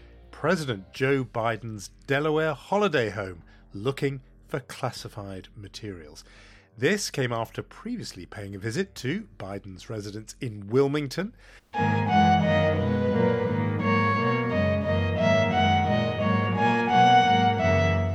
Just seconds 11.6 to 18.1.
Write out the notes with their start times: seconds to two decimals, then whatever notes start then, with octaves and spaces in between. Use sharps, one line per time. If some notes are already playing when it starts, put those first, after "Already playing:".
11.74 G#2 D#3 A#3 G#5
12.09 F#2 E3 G#3 F#5
12.43 F#2 D#3 F#3 A#3 D#5
12.77 B2 G#3 B4
13.12 A#2 F#3 A#3
13.47 G#2 D#3 A#3
13.80 G#2 F#3 A#3 C#5
14.15 B2 A#3
14.50 F#2 C#3 G#3 D#5
14.84 F#2 E3 A#3 D#5
15.18 G#2 D#3 F#3 A#3 E5
15.53 F#2 D#3 G#3 F#5
15.87 A#2 G#3 D#5
16.21 G#2 F#3 A#3 C#5
16.55 A#2 A#3 G#5
16.90 B2 F#3 A#3 F#5
17.25 G#2 F#3 A#3
17.59 F#2 C#3 E3 A#3 E5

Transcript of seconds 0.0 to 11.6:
President Joe Biden's Delaware holiday home looking for classified materials. This came after previously paying a visit to Biden's residence in Wilmington